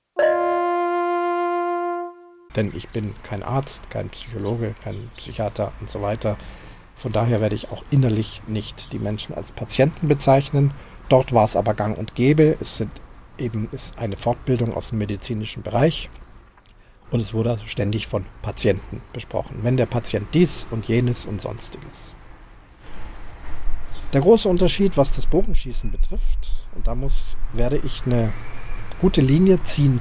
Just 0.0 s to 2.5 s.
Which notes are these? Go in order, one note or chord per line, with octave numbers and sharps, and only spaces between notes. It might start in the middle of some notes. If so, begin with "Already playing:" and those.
F4 D5 D#5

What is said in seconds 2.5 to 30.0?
denn ich bin kein Arzt, kein Psychologe, kein Psychiater und so weiter. Von daher werde ich auch innerlich nicht die Menschen als Patienten bezeichnen. Dort war es aber gang und gäbe. Es sind eben ist eine Fortbildung aus dem medizinischen Bereich und es wurde also ständig von Patienten besprochen. Wenn der Patient dies und jenes und sonstiges. Der große Unterschied, was das Bogenschießen betrifft, und da muss, werde ich eine gute Linie ziehen